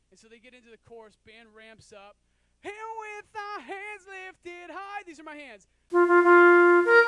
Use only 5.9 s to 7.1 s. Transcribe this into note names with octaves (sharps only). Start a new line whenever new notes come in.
F4
F4
F4
A#4